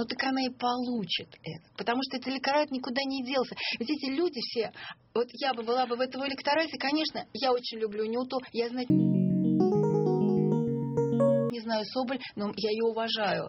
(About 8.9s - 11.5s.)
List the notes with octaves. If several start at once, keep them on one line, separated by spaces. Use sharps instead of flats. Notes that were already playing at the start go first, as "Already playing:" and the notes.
Already playing: C#3 F#3 D#4
A#3
F#3
C#3
A#3
G#3 F#4
G#4
D#3
A#4
D#3 G#4
B3 F#4
G#3
F#4
D#3
A#3 A#4
C#3
C#3
C#3 A#4
A#3
C#5
A#3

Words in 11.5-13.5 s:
не знаю Соболь, но я ее уважаю.